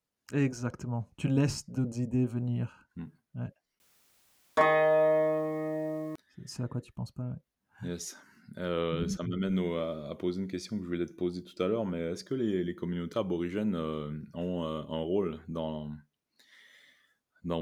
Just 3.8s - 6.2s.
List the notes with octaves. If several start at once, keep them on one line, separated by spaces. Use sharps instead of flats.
D#3 D#5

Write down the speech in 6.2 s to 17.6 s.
C'est à quoi tu penses pas. Yes. Euh, ça m'amène à, poser une question que je voulais te poser tout à l'heure, mais est-ce que les, les, communautés aborigènes euh, ont euh, un rôle dans, dans